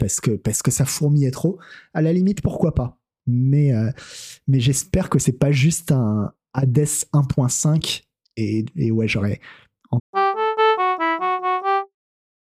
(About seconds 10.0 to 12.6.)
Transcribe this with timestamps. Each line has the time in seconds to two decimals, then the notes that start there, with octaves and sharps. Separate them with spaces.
10.15 G4
10.36 A4
10.58 A4
10.78 F#4
11.00 E4
11.21 F#4
11.42 F#4
11.64 G4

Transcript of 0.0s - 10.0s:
parce que, parce que ça fourmillait trop, à la limite, pourquoi pas mais, euh, mais j'espère que c'est pas juste un, Hades 1.5 et, ouais, j'aurais